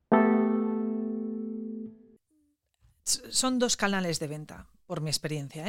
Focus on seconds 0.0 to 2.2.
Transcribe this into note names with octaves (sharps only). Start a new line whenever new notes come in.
A3 B3 G4 A4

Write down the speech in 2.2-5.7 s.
son dos canales de venta, por mi experiencia.